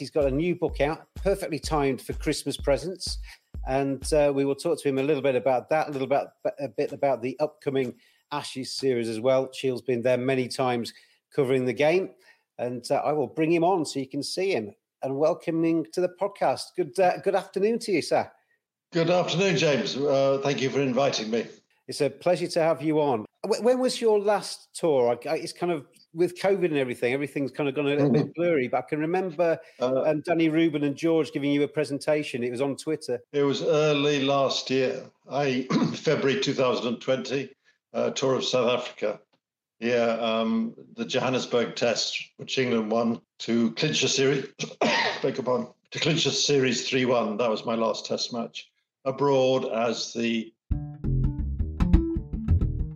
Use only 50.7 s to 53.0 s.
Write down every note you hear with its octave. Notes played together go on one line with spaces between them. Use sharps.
D3
F1
D4
C#2
D#2
F3
E4
D3
A3
E2
D#1
D#3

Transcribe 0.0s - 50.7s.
He's got a new book out, perfectly timed for Christmas presents, and uh, we will talk to him a little bit about that, a little bit, a bit about the upcoming Ashes series as well. Scyld's been there many times covering the game and uh, I will bring him on so you can see him and welcoming to the podcast. Good uh, good afternoon to you, sir. Good afternoon, James. Uh, thank you for inviting me. It's a pleasure to have you on. When was your last tour? It's kind of with COVID and everything. Everything's kind of gone a little mm-hmm. bit blurry, but I can remember uh, um, Danny Reuben and George giving you a presentation. It was on Twitter. It was early last year, I February 2020, uh, tour of South Africa. Yeah, um, the Johannesburg Test, which England won to clinch the series. beg your pardon. To clinch the series three-one. That was my last Test match abroad as the